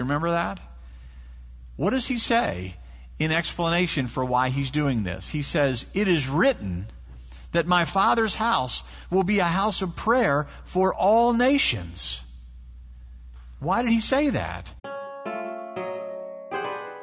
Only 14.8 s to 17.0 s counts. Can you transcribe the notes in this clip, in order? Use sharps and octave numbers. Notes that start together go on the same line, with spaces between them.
C#4
A3 F4
F#3 D#5
G4 G#4 C5 F#5
D4 B4